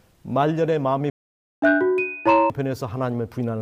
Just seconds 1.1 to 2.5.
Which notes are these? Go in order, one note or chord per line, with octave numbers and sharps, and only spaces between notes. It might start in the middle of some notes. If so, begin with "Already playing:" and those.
D4 E5 F#6 G6
F#4
D#7
E4 C#5 A#5 C6 E7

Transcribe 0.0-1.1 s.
말년에 마음이